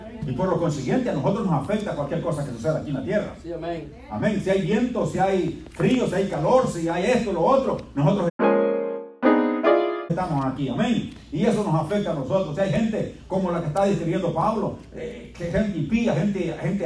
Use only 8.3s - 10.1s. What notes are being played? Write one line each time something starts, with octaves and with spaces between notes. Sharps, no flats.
F3 G#3 A#3 C#4 C5 G#5
B3 C4 D4 D#4 G#4
E4 F4 G#4 D5 D#5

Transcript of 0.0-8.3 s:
Y por lo consiguiente a nosotros nos afecta cualquier cosa que suceda aquí en la tierra. Sí, amén. Amén. Si hay viento, si hay frío, si hay calor, si hay esto, lo otro, nosotros